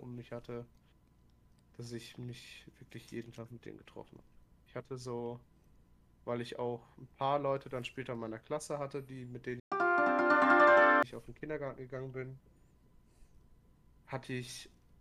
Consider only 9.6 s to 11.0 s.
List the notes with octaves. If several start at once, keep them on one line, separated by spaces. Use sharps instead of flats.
G4
F4
D4
C4
F4
D4
C4
F4
D5
C5
A4